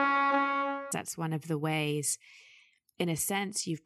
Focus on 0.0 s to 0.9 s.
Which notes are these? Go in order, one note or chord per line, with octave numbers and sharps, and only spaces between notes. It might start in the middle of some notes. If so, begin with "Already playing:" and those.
Already playing: C#4
C#4